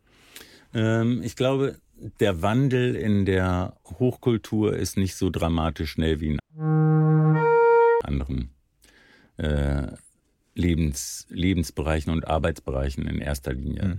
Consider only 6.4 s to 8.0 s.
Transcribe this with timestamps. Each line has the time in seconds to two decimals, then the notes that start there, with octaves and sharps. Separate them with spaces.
6.53 D#3
7.34 A#4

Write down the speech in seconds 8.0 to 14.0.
anderen äh, Lebens, Lebensbereichen und Arbeitsbereichen in erster Linie.